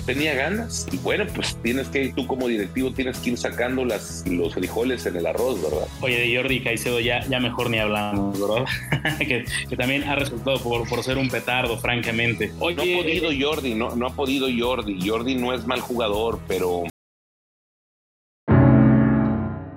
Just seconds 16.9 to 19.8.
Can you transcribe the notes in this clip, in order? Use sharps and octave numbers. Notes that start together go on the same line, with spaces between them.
C2 F#2 A2 C3 D#3 A3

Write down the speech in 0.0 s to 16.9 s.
tenía ganas. Y bueno, pues tienes que, tú como directivo, tienes que ir sacando las, los frijoles en el arroz, ¿verdad? Oye, de Jordi Caicedo ya, ya mejor ni hablamos, ¿verdad? que, que, también ha resultado por, por ser un petardo, francamente. no ha podido eh, Jordi, no, no ha podido Jordi. Jordi no es mal jugador, pero,